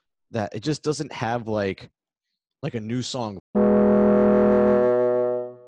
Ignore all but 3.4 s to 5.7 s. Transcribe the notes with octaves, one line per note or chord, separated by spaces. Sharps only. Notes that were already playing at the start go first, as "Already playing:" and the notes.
B2 G#3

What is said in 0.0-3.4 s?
that it just doesn't have like like a new song